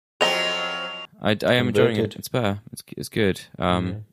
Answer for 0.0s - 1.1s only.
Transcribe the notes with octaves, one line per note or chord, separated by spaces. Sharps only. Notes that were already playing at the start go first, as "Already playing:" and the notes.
F3 F#3 C4 A4 D#5 A#5 F7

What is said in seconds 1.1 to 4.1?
I, I am enjoying it. It's better. It's it's good. Um, Yeah.